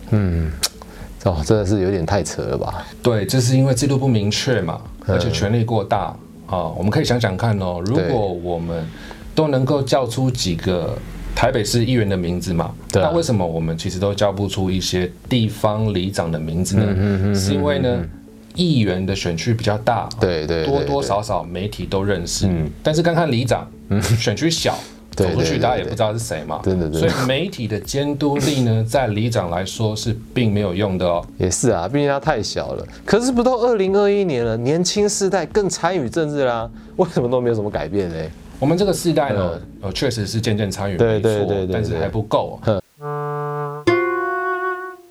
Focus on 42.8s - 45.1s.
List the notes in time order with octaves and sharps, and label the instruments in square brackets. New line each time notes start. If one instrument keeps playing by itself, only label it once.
[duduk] D3
[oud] F4 [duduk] F#4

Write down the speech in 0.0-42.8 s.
嗯哦，真的是有点太扯了吧？对，这是因为制度不明确嘛，而且权力过大啊。我们可以想想看哦，如果我们都能够叫出几个台北市议员的名字嘛，那为什么我们其实都叫不出一些地方里长的名字呢嗯呢？是因为呢，议员的选区比较大，对对对多多少少媒体都认识，但是看看里长，选区小。走出去，对对大家也不知道是谁嘛，真的真的所以媒体的监督力呢， 在里长来说是并没有用的哦。也是啊，毕竟他太小了。可是不都二零二一年了，年轻世代更参与政治啦，为什么都没有什么改变嘞？我们这个世代呢，呃，确实是渐渐参与，没错对对对，但是对还不够。